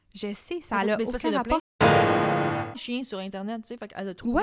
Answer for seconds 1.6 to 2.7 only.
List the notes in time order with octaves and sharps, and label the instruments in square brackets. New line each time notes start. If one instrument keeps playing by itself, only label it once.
[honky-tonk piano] G1 A2 [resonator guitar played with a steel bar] F3 G#3 A#3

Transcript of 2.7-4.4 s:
de chiens sur Internet, tu sais, fait qu'elle a trouvé.